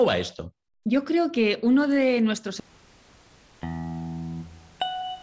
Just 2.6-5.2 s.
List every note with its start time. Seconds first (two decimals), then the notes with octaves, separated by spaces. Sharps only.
3.63 E2
4.82 F#5